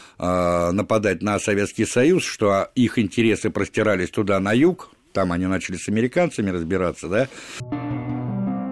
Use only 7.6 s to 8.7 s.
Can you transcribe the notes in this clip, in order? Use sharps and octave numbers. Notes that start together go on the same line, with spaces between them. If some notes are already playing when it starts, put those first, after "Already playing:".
Already playing: B2
D4
B2
B2
G3
C4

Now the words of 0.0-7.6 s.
нападать на Советский Союз, что их интересы простирались туда на юг, там они начали с американцами разбираться, да,